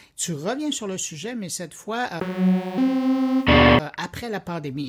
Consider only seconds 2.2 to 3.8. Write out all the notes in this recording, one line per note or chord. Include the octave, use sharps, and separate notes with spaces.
F#3
C4
D#2 B2 D4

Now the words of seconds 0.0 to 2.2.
Tu reviens sur le sujet, mais cette fois